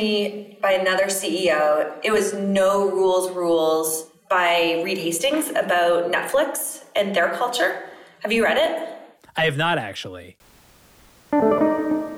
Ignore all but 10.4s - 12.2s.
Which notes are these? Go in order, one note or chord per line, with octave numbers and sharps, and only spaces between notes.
D4
A3
D5
D#4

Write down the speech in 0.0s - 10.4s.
me by another CEO. It was No Rules Rules by Reed Hastings about Netflix and their culture. Have you read it? I have not actually.